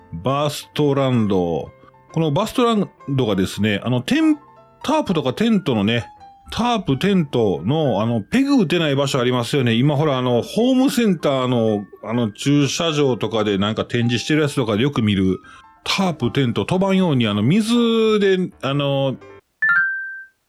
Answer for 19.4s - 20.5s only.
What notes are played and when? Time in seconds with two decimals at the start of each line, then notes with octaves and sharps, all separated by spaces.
19.62 A6
19.69 F6
19.76 G6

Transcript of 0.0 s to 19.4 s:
バストランド。このバストランドがですね、あの、テン、タープとかテントのね、タープ、テントの、あの、ペグ打てない場所ありますよね。今ほら、あの、ホームセンターの、あの、駐車場とかでなんか展示してるやつとかでよく見る、タープ、テント、飛ばんように、あの、水で、あの、